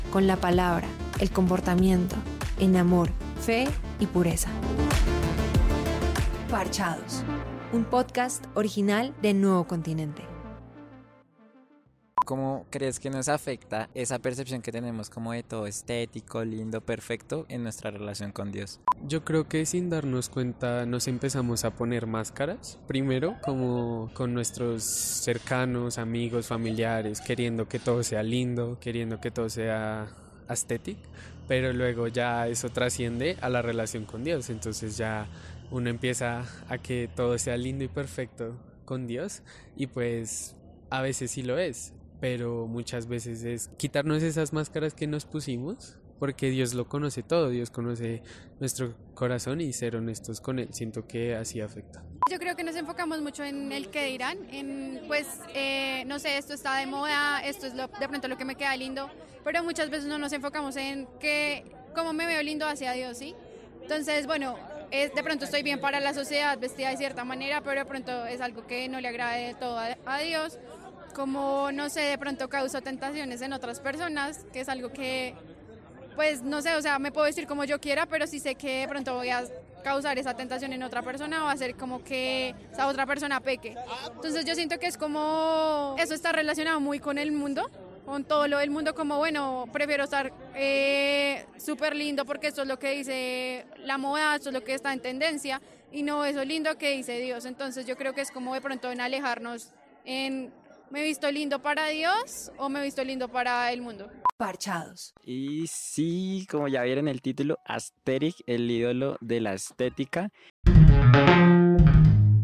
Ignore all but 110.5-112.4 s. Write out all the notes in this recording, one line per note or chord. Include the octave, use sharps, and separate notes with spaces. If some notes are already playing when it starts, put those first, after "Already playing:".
F3
D#3
C#3
B2
C#3
F3
D#3
C#3
D#3
G#2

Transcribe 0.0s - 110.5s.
con la palabra, el comportamiento, en amor, fe y pureza. Parchados, un podcast original de Nuevo Continente. ¿Cómo crees que nos afecta esa percepción que tenemos como de todo estético, lindo, perfecto en nuestra relación con Dios? Yo creo que sin darnos cuenta nos empezamos a poner máscaras. Primero, como con nuestros cercanos, amigos, familiares, queriendo que todo sea lindo, queriendo que todo sea estético, pero luego ya eso trasciende a la relación con Dios. Entonces ya uno empieza a que todo sea lindo y perfecto con Dios y pues a veces sí lo es, pero muchas veces es quitarnos esas máscaras que nos pusimos, porque Dios lo conoce todo, Dios conoce nuestro corazón y ser honestos con Él, siento que así afecta. Yo creo que nos enfocamos mucho en el que dirán, en pues, eh, no sé, esto está de moda, esto es lo, de pronto lo que me queda lindo, pero muchas veces no nos enfocamos en que, cómo me veo lindo hacia Dios, ¿sí? Entonces, bueno, es, de pronto estoy bien para la sociedad, vestida de cierta manera, pero de pronto es algo que no le agrade todo a, a Dios como, no sé, de pronto causa tentaciones en otras personas, que es algo que, pues, no sé, o sea, me puedo decir como yo quiera, pero si sé que de pronto voy a causar esa tentación en otra persona, va a ser como que esa otra persona peque. Entonces yo siento que es como, eso está relacionado muy con el mundo, con todo lo del mundo, como, bueno, prefiero estar eh, súper lindo porque esto es lo que dice la moda, esto es lo que está en tendencia, y no eso lindo que dice Dios. Entonces yo creo que es como de pronto en alejarnos en ¿Me he visto lindo para Dios o me he visto lindo para el mundo? Parchados. Y sí, como ya vieron el título, Asterix, el ídolo de la estética.